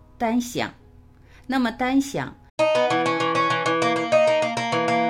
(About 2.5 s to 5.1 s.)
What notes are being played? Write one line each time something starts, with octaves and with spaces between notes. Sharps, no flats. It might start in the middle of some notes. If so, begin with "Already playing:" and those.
D#4
B3
E3
C#4
E3
C#4
E3
E3
A#3
A#3
D#4
A#3
A#3
A#3
E3
A#3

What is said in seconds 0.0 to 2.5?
单香，那么单香